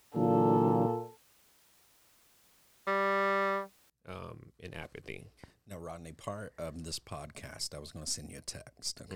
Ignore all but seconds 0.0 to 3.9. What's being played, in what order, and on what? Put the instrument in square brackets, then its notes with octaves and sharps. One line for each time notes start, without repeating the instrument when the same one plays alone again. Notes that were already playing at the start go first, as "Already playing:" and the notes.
[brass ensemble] A#2 [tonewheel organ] D3 E3 F#3 [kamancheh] A4
[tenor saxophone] G3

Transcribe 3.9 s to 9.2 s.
um, in apathy. Now, Rodney, part of this podcast, I was going to send you a text, okay,